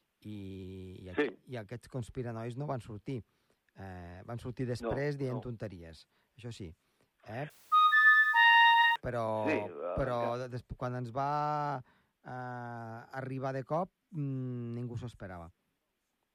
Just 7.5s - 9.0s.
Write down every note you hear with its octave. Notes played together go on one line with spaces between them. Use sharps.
D#6
A6
A#5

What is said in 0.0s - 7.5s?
I, i, Sí. i aquests conspiranois no van sortir. Eh, van sortir després No, dient no. tonteries, això sí. Eh?